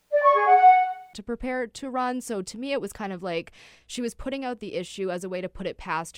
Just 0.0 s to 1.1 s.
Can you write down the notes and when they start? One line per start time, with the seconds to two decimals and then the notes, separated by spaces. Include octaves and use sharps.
0.11 D5
0.23 C#6
0.34 G#4
0.46 F#5
0.57 F#5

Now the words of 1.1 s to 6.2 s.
to prepare to run. So to me, it was kind of like she was putting out the issue as a way to put it past